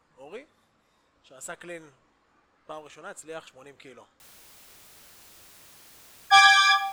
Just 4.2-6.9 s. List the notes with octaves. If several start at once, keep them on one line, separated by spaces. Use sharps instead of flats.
G5 D6 G#6